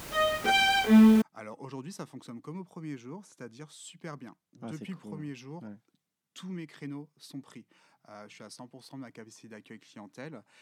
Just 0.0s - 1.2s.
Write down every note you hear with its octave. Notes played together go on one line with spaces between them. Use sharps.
D#5
G5
A3